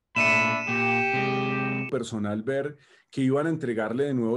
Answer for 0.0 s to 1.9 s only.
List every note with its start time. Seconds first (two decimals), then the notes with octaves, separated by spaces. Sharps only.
0.16 A#2 A3 D4 E5 B5 C#7 D#7 E7
0.69 A#2 G4
1.14 C3 G#3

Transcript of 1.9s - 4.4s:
personal ver que iban a entregarle de nuevo